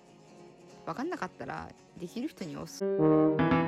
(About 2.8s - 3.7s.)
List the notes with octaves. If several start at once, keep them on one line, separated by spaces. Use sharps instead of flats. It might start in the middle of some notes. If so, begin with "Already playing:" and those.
Already playing: G3
D#3
E3
E3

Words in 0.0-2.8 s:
分かんなかったらできる人に教